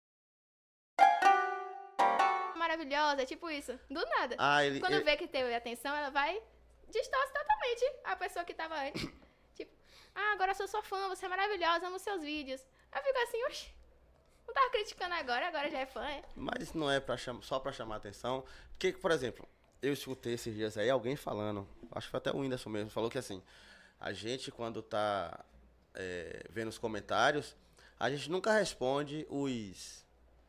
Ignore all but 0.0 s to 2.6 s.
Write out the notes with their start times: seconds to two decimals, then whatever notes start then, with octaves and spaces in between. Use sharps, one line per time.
0.99 F5 G5 G#5
1.22 F#4 G4
1.99 F3 G3 A#3 C#4
2.19 F#4 G4 A4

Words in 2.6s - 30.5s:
maravilhosa. Tipo isso. Do nada. Ah, ele. Quando ele- vê que teve atenção, ela vai distorce totalmente a pessoa que tava antes. tipo, ah, agora sou sua fã, você é maravilhosa, amo seus vídeos. Aí eu fico assim, oxi, não tava criticando agora, agora já é fã, é? Mas não é pra cham... só pra chamar atenção. Porque, por exemplo, eu escutei esses dias aí alguém falando, acho que foi até o Whindersson mesmo, falou que assim, a gente quando tá é, vendo os comentários, a gente nunca responde os,